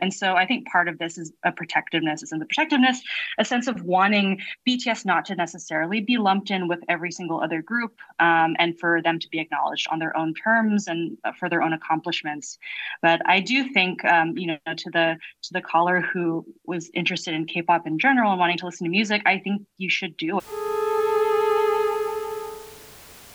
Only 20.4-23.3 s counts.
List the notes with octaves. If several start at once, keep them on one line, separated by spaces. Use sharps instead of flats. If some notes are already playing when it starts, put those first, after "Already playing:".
G#4 A4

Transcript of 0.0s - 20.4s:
And so I think part of this is a protectiveness, is in the protectiveness, a sense of wanting BTS not to necessarily be lumped in with every single other group um, and for them to be acknowledged on their own terms and uh, for their own accomplishments. But I do think, um, you know, to the to the caller who was interested in K-pop in general and wanting to listen to music, I think you should do